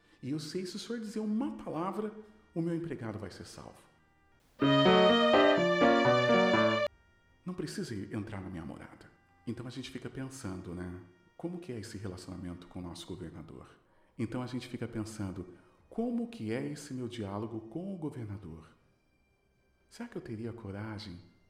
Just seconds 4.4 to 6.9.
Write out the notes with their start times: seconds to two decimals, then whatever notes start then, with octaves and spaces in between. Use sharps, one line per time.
4.61 C#3 D#5
4.85 F#3 A3
5.09 A#3
5.33 D4 G4 C5 E5
5.57 F3 D5
5.81 A#3 C#4 F4
6.05 B2
6.29 A#3
6.34 F#3
6.53 A2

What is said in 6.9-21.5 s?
Não precisa entrar na minha morada. Então a gente fica pensando, né? Como que é esse relacionamento com o nosso governador? Então a gente fica pensando, como que é esse meu diálogo com o governador? Será que eu teria coragem